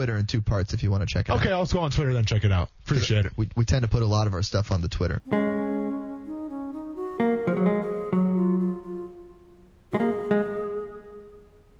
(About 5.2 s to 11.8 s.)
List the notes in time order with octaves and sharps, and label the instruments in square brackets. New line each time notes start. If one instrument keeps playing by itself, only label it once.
[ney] C4
[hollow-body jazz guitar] G#3 [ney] C#4
[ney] D#4
C#4
D#4
F#4
[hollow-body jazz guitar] A#3 [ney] A#4
[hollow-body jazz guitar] F3 [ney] G#4
[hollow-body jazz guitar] F#3
G#3
[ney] G#4
[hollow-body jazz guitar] F#3 [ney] F#4
[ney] F4
F4
F4
[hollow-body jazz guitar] G#3 [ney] F#4
[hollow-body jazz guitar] A#3 [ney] G#4
[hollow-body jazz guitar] G#3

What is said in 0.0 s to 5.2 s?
Twitter in two parts if you want to check it out. Okay, I'll go on Twitter then check it out. Appreciate it. We, we tend to put a lot of our stuff on the Twitter.